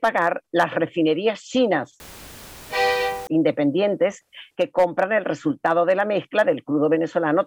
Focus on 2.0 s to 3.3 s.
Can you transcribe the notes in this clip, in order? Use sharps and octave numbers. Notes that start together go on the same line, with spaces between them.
G4 B4 D#5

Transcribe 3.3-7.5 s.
independientes que compran el resultado de la mezcla del crudo venezolano